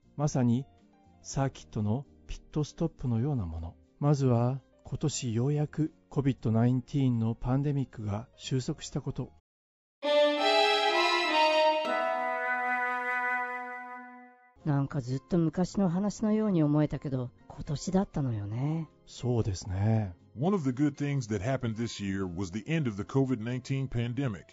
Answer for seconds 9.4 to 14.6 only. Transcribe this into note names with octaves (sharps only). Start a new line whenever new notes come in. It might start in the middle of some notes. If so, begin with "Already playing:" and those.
D4
G#4 E5 G5 E6
F4 B5 E6
D#4 D#5 A#5
B3 E5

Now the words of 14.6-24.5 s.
なんかずっと昔の話のように思えたけど、今年だったのよね。そうですね。One of the good things that happened this year was the end of the COVID-19 pandemic.